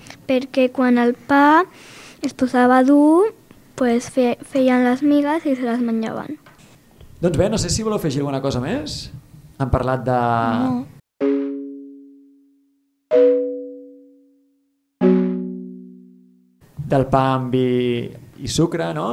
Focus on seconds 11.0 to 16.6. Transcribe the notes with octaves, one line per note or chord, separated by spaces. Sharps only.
C#4 G#4 C#5
C#4 B4 D#5
F#3 B3 F#4 C#5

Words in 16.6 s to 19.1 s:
del pa amb vi i sucre, no?